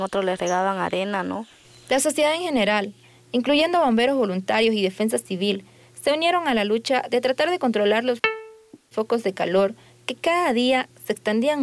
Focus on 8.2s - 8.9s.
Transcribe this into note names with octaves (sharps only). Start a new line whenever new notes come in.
A4